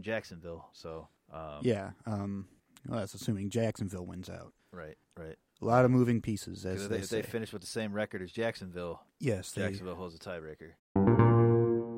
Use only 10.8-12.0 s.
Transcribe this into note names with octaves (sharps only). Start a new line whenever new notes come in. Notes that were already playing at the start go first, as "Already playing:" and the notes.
G2
A#2
A#2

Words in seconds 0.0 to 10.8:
Jacksonville. So, um, yeah. Um, well, that's assuming Jacksonville wins out. right, right. A lot of moving pieces, as they, they, say. finish with the same record as Jacksonville, yes, they, Jacksonville holds a tiebreaker.